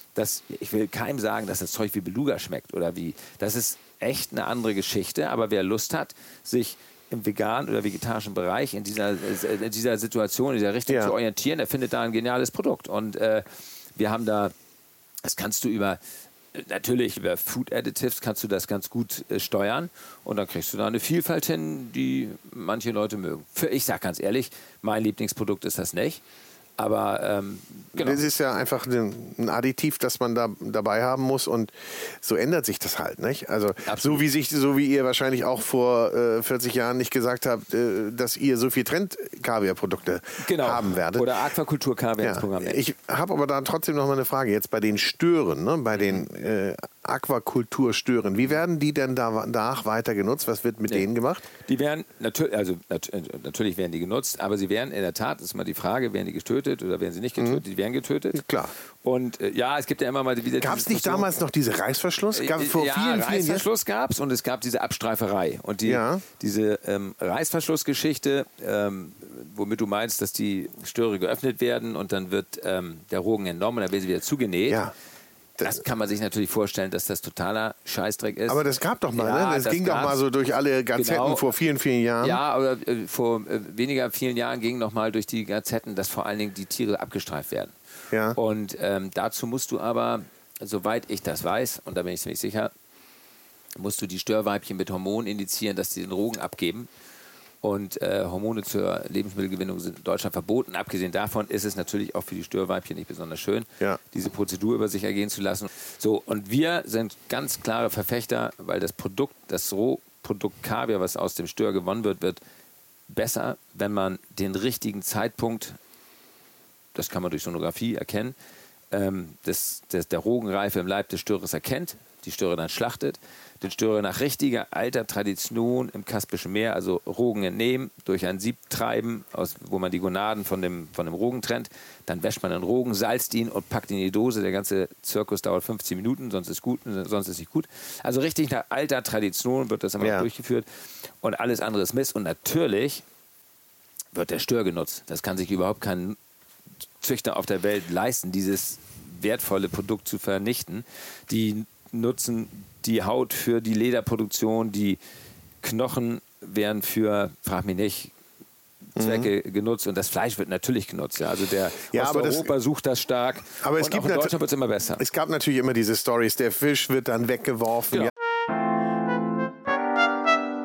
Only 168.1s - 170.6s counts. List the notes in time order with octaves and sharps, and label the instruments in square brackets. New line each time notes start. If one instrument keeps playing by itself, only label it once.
[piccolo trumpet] A#4
[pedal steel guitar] E3 A3 C4 F4
[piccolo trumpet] B4
C5
[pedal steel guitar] B3 D4 G4 A#4 [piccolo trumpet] C#5
[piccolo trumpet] F5
E5